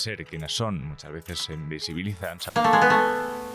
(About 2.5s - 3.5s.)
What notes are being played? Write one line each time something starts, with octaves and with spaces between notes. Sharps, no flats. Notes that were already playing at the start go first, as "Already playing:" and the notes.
A#3
A3
G#3
B3
A3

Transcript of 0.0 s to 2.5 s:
ser quienes son, muchas veces se invisibilizan, se